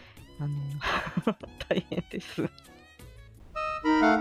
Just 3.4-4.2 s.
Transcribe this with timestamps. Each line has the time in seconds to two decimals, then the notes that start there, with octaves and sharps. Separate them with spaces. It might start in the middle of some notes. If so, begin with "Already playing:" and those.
3.56 D#5 E6
3.84 D#4 A#4 A#5 B5
4.02 A3 F5 F#5